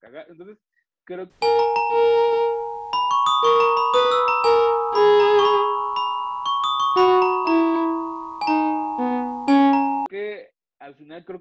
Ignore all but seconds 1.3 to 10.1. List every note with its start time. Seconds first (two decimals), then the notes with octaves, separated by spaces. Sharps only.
1.42 A#4 G#5
1.59 A#5
1.76 A#5
1.92 A#4
2.93 B5
3.11 C#6
3.26 D#6
3.43 A#4 C#6
3.60 A#5
3.77 B5
3.94 B4 D#6
4.11 E6
4.28 A#5
4.44 A#4 G#5
4.95 G#4 B5
5.20 A#5
5.39 C#6
5.45 B5
5.96 B5
6.46 C#6
6.64 D#6
6.80 C#6
6.96 F#4 B5
7.22 A#5
7.47 E4 A#5
8.41 G#5
8.47 D#4 A#5
8.99 B3
9.48 C#4 G#5
9.73 A#5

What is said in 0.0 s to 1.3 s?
cagar. Entonces, creo